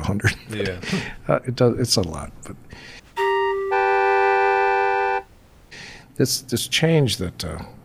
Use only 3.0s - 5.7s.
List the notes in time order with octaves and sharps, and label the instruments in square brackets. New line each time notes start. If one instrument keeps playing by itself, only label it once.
[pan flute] G4 [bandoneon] A#5
[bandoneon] B4 G5 A5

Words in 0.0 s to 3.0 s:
100. Yeah. Uh, it does. It's a lot, but